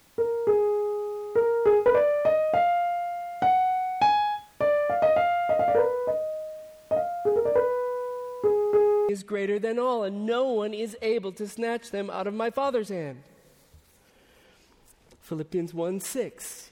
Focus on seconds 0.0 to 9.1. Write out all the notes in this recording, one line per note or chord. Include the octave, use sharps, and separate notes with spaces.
A#4
G#4
A#4
G#4
B4
D5
D#5
F5
F#5
G#5
D5
F5
D#5
F5
D#5
F5
D5
A#4
B4
D#5
D#5
F5
G#4
A#4
D5
B4
G#4
G#4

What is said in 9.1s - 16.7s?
is greater than all, and no one is able to snatch them out of my Father's hand. Philippians 1 6.